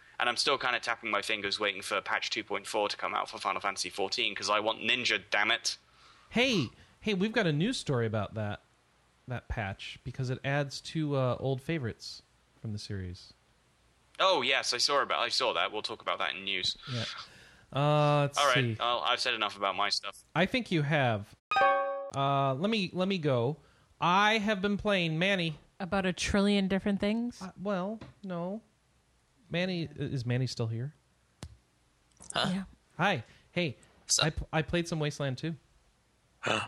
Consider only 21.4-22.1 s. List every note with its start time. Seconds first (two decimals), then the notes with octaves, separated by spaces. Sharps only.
21.51 D#6
21.56 G5
21.61 C#5